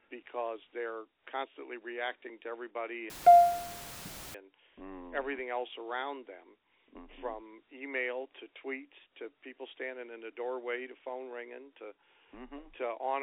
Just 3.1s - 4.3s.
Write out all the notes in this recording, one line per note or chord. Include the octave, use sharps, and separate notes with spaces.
F5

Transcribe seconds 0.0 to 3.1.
Because they're constantly reacting to everybody